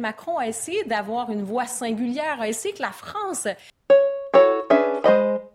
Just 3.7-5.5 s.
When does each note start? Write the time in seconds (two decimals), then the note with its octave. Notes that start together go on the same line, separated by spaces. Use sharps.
3.90 C#5
4.34 E4 F#4 A4 C#5
4.70 C#4 D4 G#4 B4 E5
5.04 G#3 C5 D#5 B5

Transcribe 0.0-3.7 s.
Macron a essayé d'avoir une voix singulière, a essayé que la France